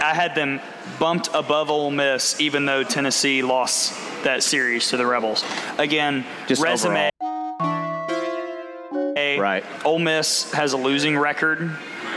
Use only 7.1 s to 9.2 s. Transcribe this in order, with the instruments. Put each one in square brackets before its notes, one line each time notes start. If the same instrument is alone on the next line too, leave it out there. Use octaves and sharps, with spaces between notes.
[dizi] D#4 [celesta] F#5
[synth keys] E3 D4 [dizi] E5 [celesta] C#6
[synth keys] E4 F4 C5
[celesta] D4 C#5 [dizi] F#4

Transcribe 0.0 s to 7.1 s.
I had them bumped above Ole Miss, even though Tennessee lost that series to the Rebels. Again, Just resume.